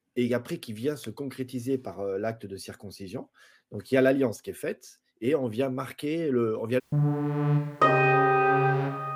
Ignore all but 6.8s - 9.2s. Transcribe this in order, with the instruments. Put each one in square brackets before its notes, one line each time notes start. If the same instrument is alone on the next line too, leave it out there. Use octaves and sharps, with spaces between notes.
[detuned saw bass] D3
[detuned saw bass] C#3 [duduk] G4 [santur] D#5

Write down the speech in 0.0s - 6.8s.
et après qui vient se concrétiser par euh, l'acte de circoncision. Donc il y a l'alliance qui est faite et on vient marquer le, on vient